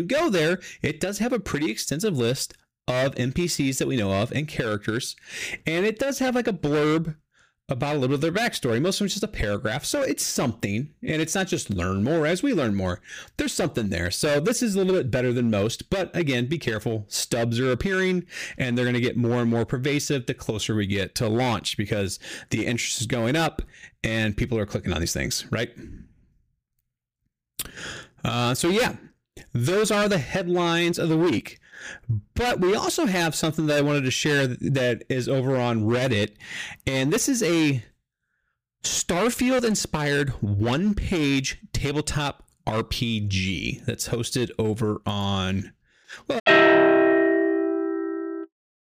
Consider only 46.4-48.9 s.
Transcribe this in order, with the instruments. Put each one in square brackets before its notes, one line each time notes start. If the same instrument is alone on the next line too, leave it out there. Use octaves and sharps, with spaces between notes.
[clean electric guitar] E4 G4 D#5 E5